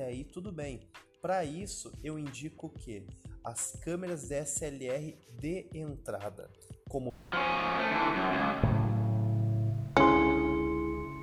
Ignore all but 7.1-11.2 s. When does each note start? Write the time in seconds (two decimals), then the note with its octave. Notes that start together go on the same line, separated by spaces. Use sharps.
7.33 F3 C#4
7.79 A3
7.91 D3 E3
8.15 F#2
8.32 C#2
8.63 A2 C#3 F#3
9.97 C#2 D3 C#4 D4 E4 G#4 C6 C#7